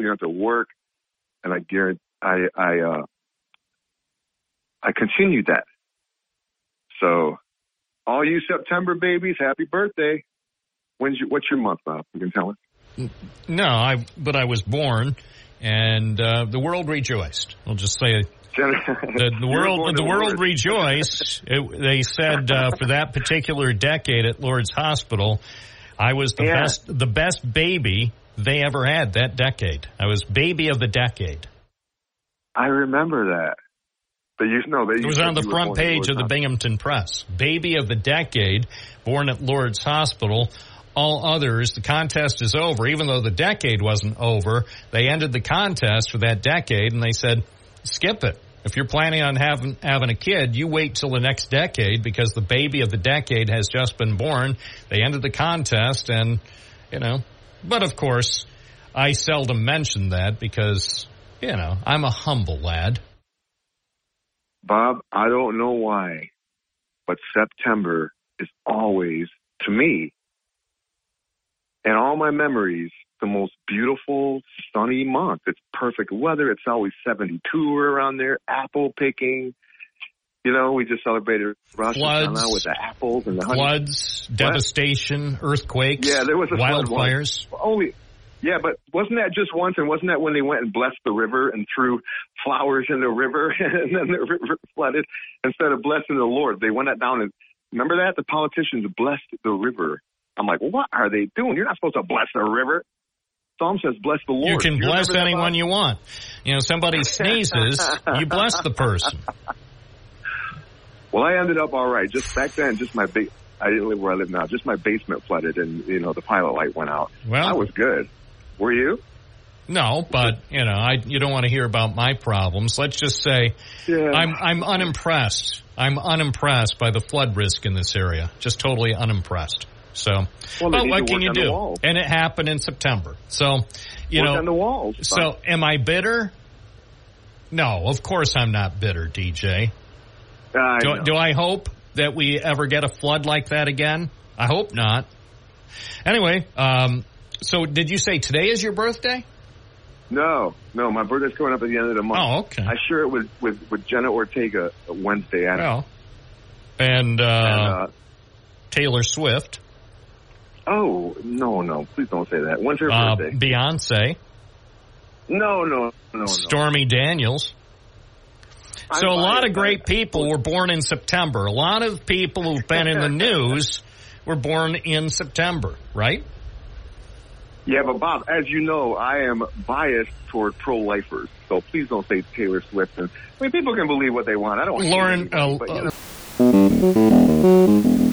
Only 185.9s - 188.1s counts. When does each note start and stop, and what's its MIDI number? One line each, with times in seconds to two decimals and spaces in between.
186.39 186.48 47
186.53 186.69 43
186.69 186.81 27
186.82 186.90 54
186.95 187.10 45
187.10 187.27 28
187.28 187.40 39
187.43 187.63 54
187.67 187.79 44
187.84 187.95 28
187.98 188.08 28